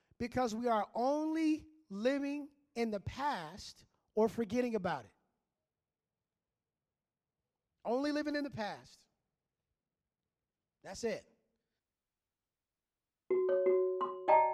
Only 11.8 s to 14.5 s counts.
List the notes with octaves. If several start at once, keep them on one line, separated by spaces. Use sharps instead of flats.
F#4
C#5
F#4
C6
D5 D#5 G5 A5 A#5